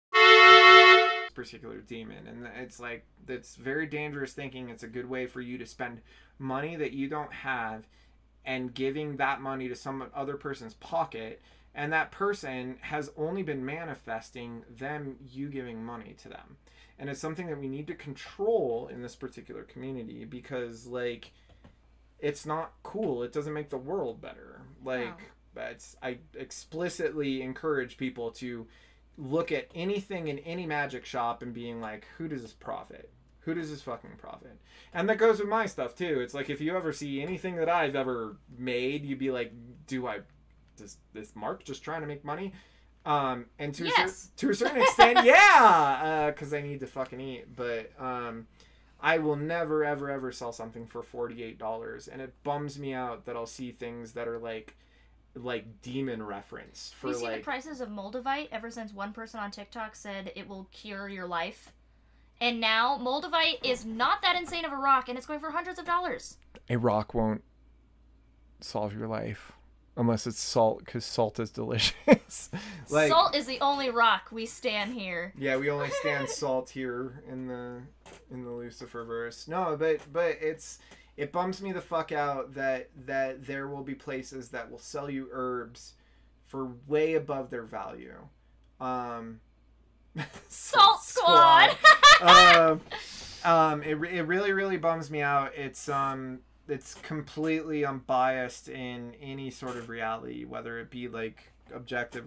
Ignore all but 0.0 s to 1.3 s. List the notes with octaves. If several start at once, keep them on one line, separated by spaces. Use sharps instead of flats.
F#4 A4 F5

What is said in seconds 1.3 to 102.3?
particular demon, and it's like it's very dangerous thinking. It's a good way for you to spend money that you don't have, and giving that money to some other person's pocket, and that person has only been manifesting them you giving money to them, and it's something that we need to control in this particular community because like it's not cool. It doesn't make the world better. Like that's I explicitly encourage people to look at anything in any magic shop and being like, who does this profit? Who does this fucking profit? And that goes with my stuff too. It's like if you ever see anything that I've ever made, you'd be like, do I does this Mark just trying to make money? Um, and to a, cer- to a certain extent, yeah, because I need to fucking eat. But um, I will never, ever, ever sell something for forty eight dollars, and it bums me out that I'll see things that are like, like demon reference for Have you seen like. the prices of Moldavite ever since one person on TikTok said it will cure your life? And now Moldavite is not that insane of a rock and it's going for hundreds of dollars. a rock won't solve your life unless it's salt, because salt is delicious. like, Salt is the only rock we stand here. Yeah, we only stand salt here in the in the Lucifer verse. No, but but it's it bums me the fuck out that that there will be places that will sell you herbs for way above their value. Um Salt Squad! um, um, it, it really really bums me out. It's um it's completely unbiased in any sort of reality, whether it be like objective